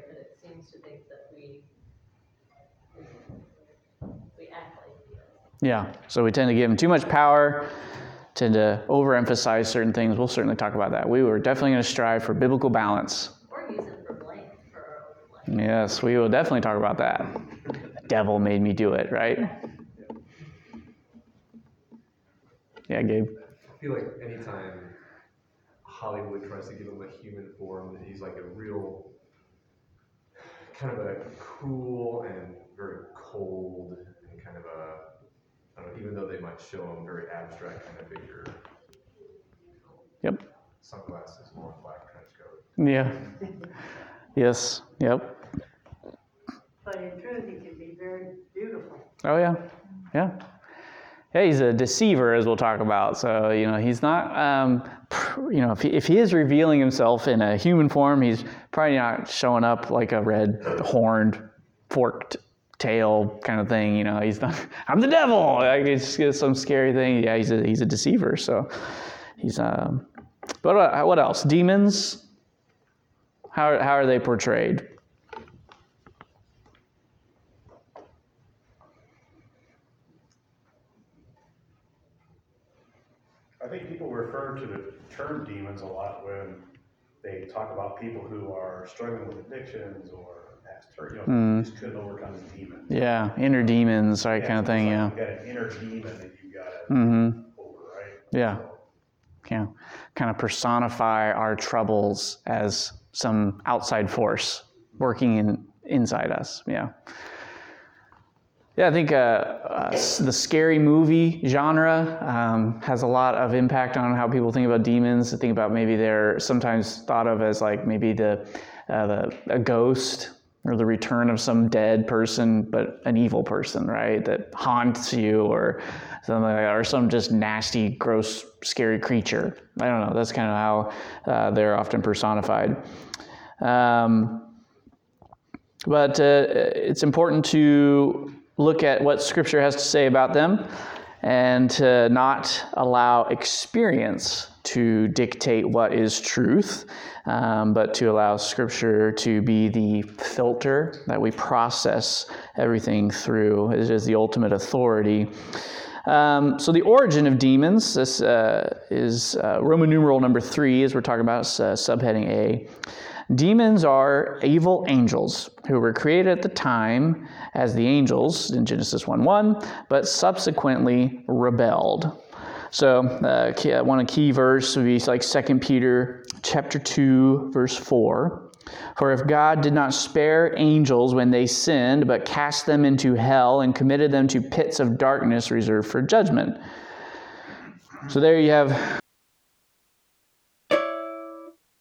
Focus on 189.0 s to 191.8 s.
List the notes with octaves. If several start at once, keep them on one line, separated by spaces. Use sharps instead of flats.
E4 C#5 D5